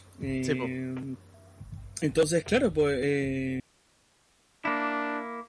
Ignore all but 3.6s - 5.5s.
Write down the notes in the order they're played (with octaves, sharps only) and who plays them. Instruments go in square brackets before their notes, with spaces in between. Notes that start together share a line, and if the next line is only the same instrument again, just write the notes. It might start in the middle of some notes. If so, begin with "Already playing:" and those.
[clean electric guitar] A#3 E4 [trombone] D4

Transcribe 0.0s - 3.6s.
Eh, entonces claro pues